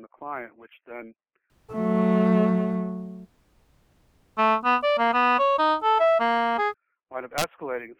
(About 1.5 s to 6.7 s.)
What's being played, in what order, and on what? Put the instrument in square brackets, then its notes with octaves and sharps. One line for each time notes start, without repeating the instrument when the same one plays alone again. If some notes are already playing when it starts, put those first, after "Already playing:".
[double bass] F#3 A3
[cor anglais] A3
B3
D5
A#3
B3
C#5
D#4
A4
E5
A#3
G#4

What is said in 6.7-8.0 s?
wind up escalating